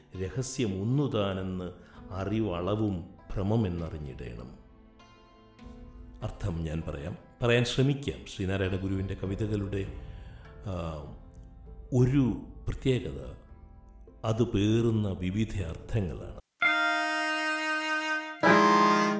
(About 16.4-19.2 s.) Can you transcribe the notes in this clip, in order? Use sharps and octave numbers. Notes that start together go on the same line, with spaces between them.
D#4 F5
D#3 F3 G#3 E4 D5 G#5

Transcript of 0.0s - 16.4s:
രഹസ്യം ഒന്നുതാനെന്ന് അറിവളവും ഭ്രമമെന്നറിഞ്ഞിടേണം. അർത്ഥം ഞാൻ പറയാം. പറയാൻ ശ്രമിക്കാം ശ്രീനാരായണ ഗുരുവിന്റെ കവിതകളുടെ ഒരു പ്രത്യേകത അത് പേറുന്ന വിവിധ അർത്ഥങ്ങളാണ്.